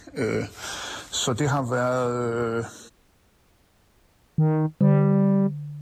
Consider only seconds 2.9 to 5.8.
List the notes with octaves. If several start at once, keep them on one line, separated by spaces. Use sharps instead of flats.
D#3
D3 G3